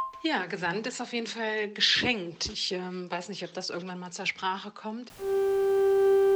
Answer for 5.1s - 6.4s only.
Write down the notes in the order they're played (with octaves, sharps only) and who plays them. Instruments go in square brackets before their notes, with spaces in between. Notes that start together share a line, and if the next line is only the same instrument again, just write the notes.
[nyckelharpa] G4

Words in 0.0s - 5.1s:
Ja, gesandt ist auf jeden Fall geschenkt. Ich ähm, weiß nicht, ob das irgendwann mal zur Sprache kommt.